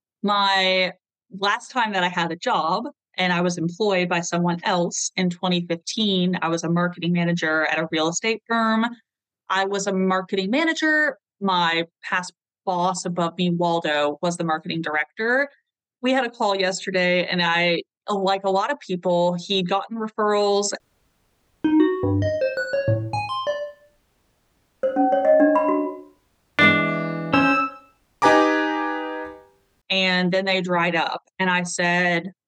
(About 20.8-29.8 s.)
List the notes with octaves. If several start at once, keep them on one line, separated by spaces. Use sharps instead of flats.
D#4
F#4
G2
D#5
C5
F#6
C#5
A2
G#5
C6
D5
C5
C#4
C#5
D#5
D4
B5
F#4
E3 G#3 B3 D4
C#4 C5 E6
D#4 G4 B4 G#5 A#5 D6